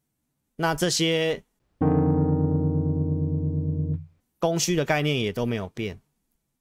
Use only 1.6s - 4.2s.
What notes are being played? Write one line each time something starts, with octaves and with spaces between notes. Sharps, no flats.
F2 D3 D#3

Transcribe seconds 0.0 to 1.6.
那这些